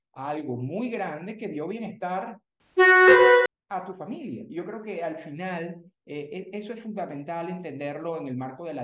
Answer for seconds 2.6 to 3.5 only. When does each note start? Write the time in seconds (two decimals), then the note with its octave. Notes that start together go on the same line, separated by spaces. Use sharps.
2.77 F#4
3.08 C5
3.13 B4